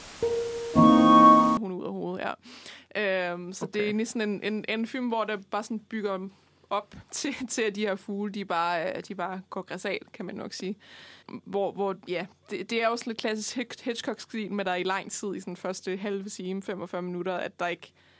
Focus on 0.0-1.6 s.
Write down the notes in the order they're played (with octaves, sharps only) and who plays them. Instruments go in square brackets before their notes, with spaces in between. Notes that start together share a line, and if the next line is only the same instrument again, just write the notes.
[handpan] A#4
[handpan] E3 A#3 C4 [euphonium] D#4 [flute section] C#6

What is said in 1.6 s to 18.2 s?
hun ud af hovedet. Ja. Øhm, så okay. det er egentlig sådan en, en, en film, hvor der bare sådan bygger op til, til at de her fugle, de bare, øh, de bare går græsat, kan man nok sige. Hvor, hvor ja, det, det er sådan lidt klassisk Hitch- Hitchcock-stil, med der i lang tid, i sådan første halve time, 45 minutter, at der ikke